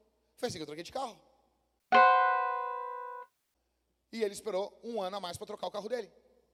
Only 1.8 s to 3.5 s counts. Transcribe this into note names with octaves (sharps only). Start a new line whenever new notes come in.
B4 C5 F#5